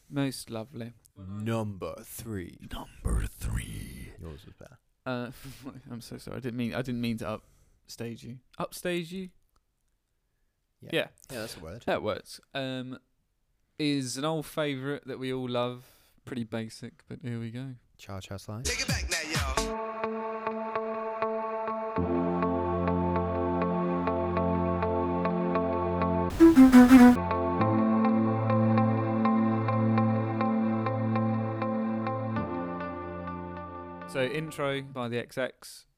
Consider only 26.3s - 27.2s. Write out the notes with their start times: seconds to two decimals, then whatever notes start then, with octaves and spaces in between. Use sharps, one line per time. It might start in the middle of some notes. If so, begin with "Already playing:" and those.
26.40 E4
26.56 C4
26.73 B3
26.90 C4
26.98 B3